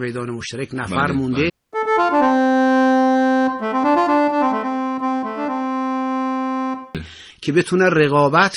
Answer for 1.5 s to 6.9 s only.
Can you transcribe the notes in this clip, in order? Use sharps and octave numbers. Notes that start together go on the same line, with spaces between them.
A4
A4
F4
D4
C4
A3
C4
D4
F4
D4
D4
C4
A3
C4
C4
A3
D4
C4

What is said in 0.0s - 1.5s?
میدان مشترک نفر بله، مونده